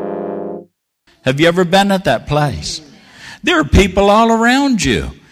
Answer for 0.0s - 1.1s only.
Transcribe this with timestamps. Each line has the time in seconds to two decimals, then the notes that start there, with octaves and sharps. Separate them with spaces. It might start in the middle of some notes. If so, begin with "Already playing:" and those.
Already playing: G2 F3 G#3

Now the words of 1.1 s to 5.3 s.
Have you ever been at that place? There are people all around you.